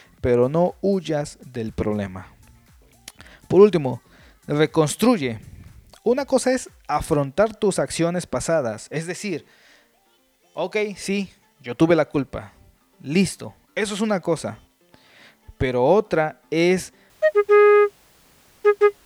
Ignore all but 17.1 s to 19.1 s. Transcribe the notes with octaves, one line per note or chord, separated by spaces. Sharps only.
D#5
G#4
G#4
G#4
G#4